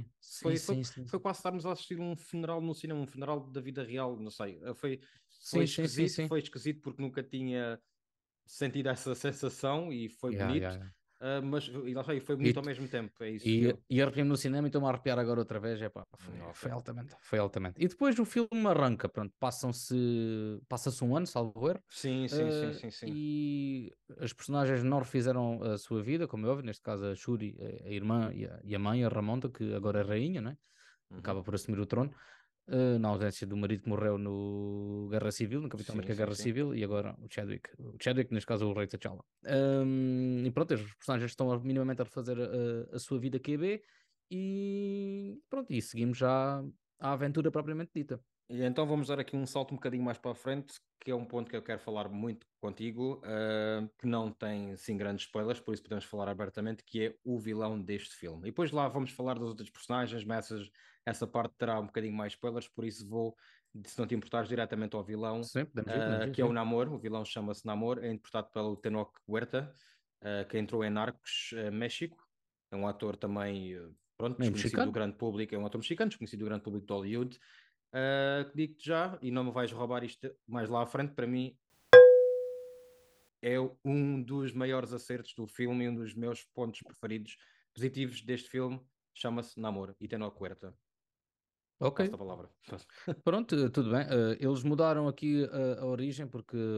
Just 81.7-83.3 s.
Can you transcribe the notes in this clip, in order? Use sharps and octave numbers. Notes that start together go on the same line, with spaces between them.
B4